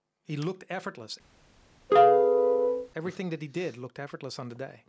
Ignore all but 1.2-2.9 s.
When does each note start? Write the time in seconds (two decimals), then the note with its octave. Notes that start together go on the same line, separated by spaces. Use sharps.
1.92 C4 G#4 A4 B4 F5